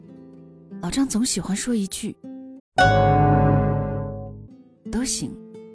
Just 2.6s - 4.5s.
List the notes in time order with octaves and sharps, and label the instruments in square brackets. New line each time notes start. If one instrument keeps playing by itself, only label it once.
[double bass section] G#1 D3 [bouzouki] C#5 F#5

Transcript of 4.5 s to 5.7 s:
：“都行，